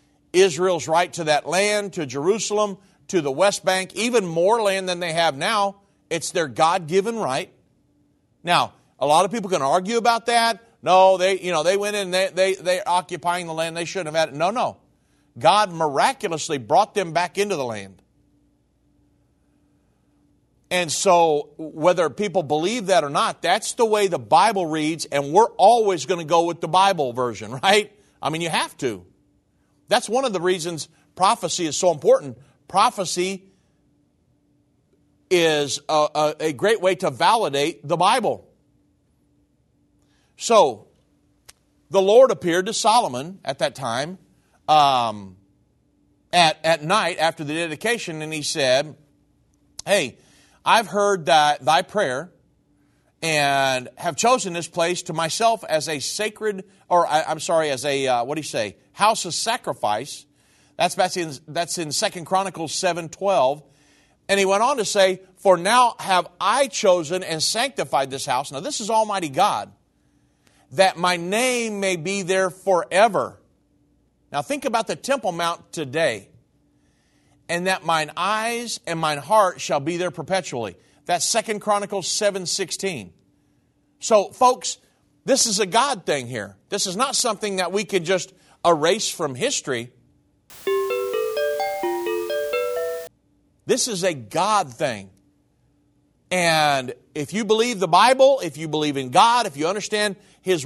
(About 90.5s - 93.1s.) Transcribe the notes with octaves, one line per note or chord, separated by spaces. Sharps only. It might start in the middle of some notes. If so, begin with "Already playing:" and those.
G4
B4
A4
D5
G5
F4
A4
D5
B4
E5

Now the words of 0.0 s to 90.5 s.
Israel's right to that land, to Jerusalem, to the West Bank, even more land than they have now. It's their God given right. Now, a lot of people can argue about that. No, they, you know, they went in, they, they, they're occupying the land, they shouldn't have had it. No, no. God miraculously brought them back into the land. And so, whether people believe that or not, that's the way the Bible reads, and we're always going to go with the Bible version, right? I mean, you have to. That's one of the reasons prophecy is so important. Prophecy is a, a, a great way to validate the Bible. So, the Lord appeared to Solomon at that time um, at, at night after the dedication, and he said, Hey, I've heard that thy prayer and have chosen this place to myself as a sacred, or I, am sorry, as a, uh, what do you say, house of sacrifice. That's, that's in, that's in 2 Chronicles 7 12. And he went on to say, For now have I chosen and sanctified this house. Now, this is Almighty God, that my name may be there forever. Now, think about the Temple Mount today and that mine eyes and mine heart shall be there perpetually. That's Second Chronicles 7:16. So, folks, this is a God thing here. This is not something that we can just erase from history.